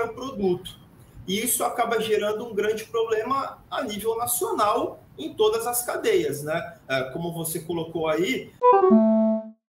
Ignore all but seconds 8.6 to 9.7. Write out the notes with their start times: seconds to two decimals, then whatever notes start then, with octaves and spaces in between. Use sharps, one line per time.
8.63 B4
8.72 G4
8.81 F#4
8.91 A3